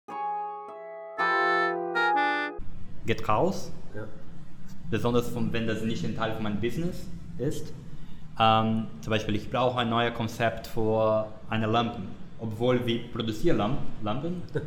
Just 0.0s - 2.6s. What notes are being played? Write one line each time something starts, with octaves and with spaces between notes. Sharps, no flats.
G#4 C#5 C#6
E5
F3 G4 A4 B4
G#4 A#4 G#5
D4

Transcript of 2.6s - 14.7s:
geht raus, Ja. besonders von, wenn das nicht ein Teil von meinem Business ist. Ähm, zum Beispiel, ich brauche ein neues Konzept für eine Lampe, obwohl wir produzieren Lamp Lampen,